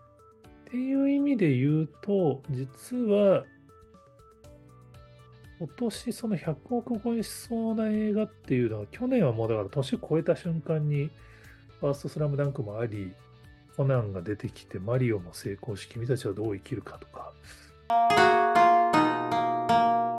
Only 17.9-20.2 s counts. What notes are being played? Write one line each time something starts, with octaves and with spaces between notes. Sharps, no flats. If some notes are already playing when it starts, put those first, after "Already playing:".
Already playing: A#3
G#4
A#3 F#4
A#3 F4
B2 D#4
A#3
A#3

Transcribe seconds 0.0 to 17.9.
っていう意味で言うと、実は 今年その100億超えしそうな映画っていうのは、去年はもうだから年超えた瞬間に、ファーストスラムダンクもあり、コナンが出てきて、マリオも成功し、君たちはどう生きるかとか、